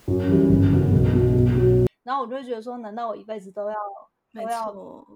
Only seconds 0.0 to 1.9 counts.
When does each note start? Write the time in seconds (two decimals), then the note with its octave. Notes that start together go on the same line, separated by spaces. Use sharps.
0.08 F#2
0.29 E3 G3
0.49 G1
0.71 F#2 C#3 E3 B3
0.92 B1
1.13 B2 F#3
1.34 B1
1.55 B2 F#3